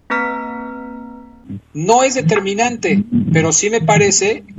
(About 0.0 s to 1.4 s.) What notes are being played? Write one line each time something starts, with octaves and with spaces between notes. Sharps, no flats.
A#3 C4 B4 A#5 F6 B6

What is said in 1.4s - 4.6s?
No es determinante, pero sí me parece